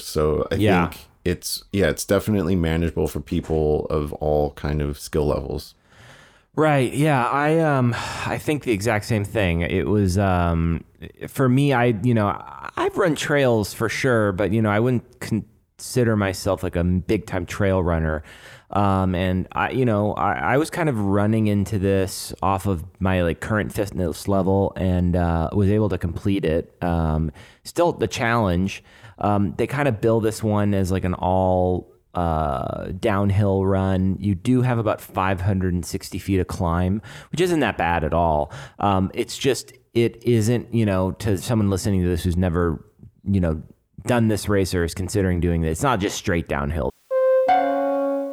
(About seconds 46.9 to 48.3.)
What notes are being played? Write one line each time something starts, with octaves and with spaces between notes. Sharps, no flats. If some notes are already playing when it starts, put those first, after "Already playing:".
C5
C#4 C5 F5 F#5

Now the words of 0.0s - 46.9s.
So I Yeah. think it's yeah, it's definitely manageable for people of all kind of skill levels. Right. Yeah. I um I think the exact same thing. It was um for me I you know I've run trails for sure, but you know I wouldn't consider myself like a big time trail runner. Um and I you know I, I was kind of running into this off of my like current fitness level and uh, was able to complete it. Um still the challenge. Um they kind of bill this one as like an all uh, downhill run. You do have about 560 feet of climb, which isn't that bad at all. Um, it's just, it isn't, you know, to someone listening to this who's never, you know, done this race or is considering doing it, it's not just straight downhill.